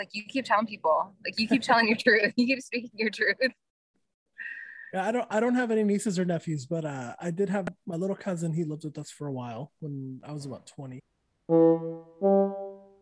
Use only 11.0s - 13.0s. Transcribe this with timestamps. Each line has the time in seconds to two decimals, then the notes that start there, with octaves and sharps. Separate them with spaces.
11.50 E3
12.23 G3